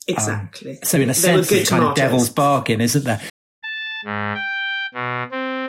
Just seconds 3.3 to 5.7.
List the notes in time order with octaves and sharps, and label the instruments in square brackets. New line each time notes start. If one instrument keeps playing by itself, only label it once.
[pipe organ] A5
G#2
G5
B2
C4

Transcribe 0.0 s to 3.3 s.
exactly. So in a sense, it's kind of devil's bargain, isn't there?